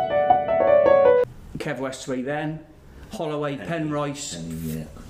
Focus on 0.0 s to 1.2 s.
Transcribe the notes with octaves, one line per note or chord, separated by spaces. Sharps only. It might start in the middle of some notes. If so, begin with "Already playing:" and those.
Already playing: E5 F#5
D5
F#5
E5
C#5
D5
C#5
B4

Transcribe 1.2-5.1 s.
Kev Westway then, Holloway, Penrice, And yeah.